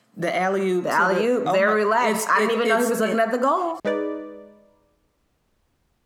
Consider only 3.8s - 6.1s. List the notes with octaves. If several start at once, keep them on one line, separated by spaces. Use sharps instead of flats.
G#3 D#4 B4 D5